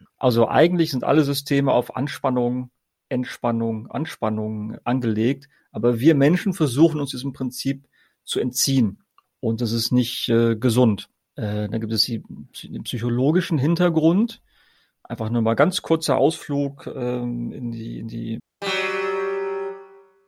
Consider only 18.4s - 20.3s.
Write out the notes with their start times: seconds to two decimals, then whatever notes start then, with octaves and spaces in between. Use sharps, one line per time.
18.62 F#3 G3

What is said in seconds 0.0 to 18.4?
Also eigentlich sind alle Systeme auf Anspannung, Entspannung, Anspannung angelegt, aber wir Menschen versuchen uns diesem Prinzip zu entziehen und das ist nicht äh, gesund. Äh, da gibt es den psychologischen Hintergrund. Einfach nur mal ganz kurzer Ausflug ähm, in, die, in die